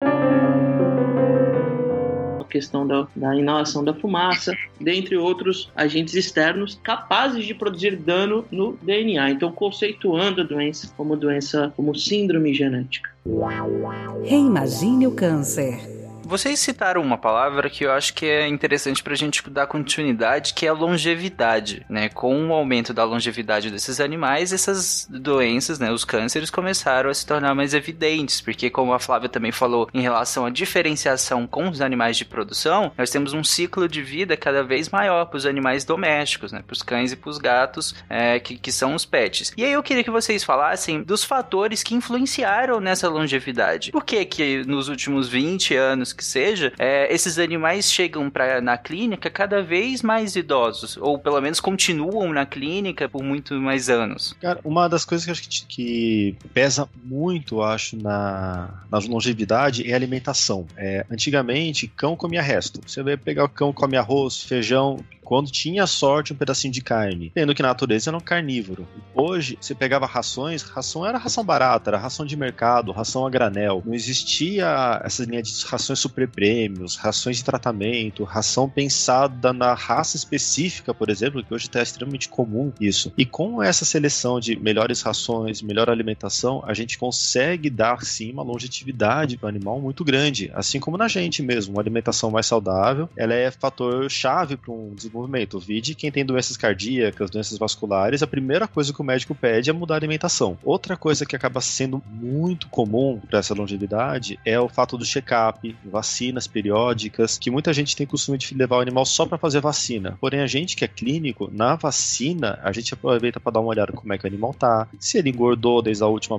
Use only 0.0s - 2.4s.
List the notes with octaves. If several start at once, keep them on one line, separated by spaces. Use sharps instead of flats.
C#4
C#3 D4
C4
C#4
C#3
F#3 C4
B3
C#3 C4
C4
D#3 B3
F#1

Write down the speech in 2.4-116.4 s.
a questão da, da inalação da fumaça, dentre outros agentes externos capazes de produzir dano no DNA. Então, conceituando a doença como doença, como síndrome genética. Reimagine o câncer. Vocês citaram uma palavra que eu acho que é interessante para a gente dar continuidade, que é a longevidade, né? Com o aumento da longevidade desses animais, essas doenças, né, os cânceres começaram a se tornar mais evidentes, porque como a Flávia também falou em relação à diferenciação com os animais de produção, nós temos um ciclo de vida cada vez maior para os animais domésticos, né? Para os cães e para os gatos, é, que, que são os pets. E aí eu queria que vocês falassem dos fatores que influenciaram nessa longevidade. Por que que nos últimos 20 anos que seja, é, esses animais chegam pra, na clínica cada vez mais idosos, ou pelo menos continuam na clínica por muito mais anos. Cara, uma das coisas que acho que, que pesa muito, acho, na, na longevidade é a alimentação. É, antigamente, cão comia resto. Você vai pegar o cão, come arroz, feijão, quando tinha sorte um pedacinho de carne, tendo que na natureza era um carnívoro. Hoje, você pegava rações, ração era ração barata, era ração de mercado, ração a granel. Não existia essa linha de rações super prêmios, rações de tratamento, ração pensada na raça específica, por exemplo, que hoje está extremamente comum isso. E com essa seleção de melhores rações, melhor alimentação, a gente consegue dar sim uma longevidade para o animal muito grande, assim como na gente mesmo. Uma alimentação mais saudável, ela é fator chave para um desenvolvimento desenvolvimento. Vide quem tem doenças cardíacas, doenças vasculares, a primeira coisa que o médico pede é mudar a alimentação. Outra coisa que acaba sendo muito comum para essa longevidade é o fato do check-up, vacinas periódicas, que muita gente tem costume de levar o animal só para fazer vacina. Porém, a gente que é clínico, na vacina, a gente aproveita para dar uma olhada como é que o animal tá, se ele engordou desde a última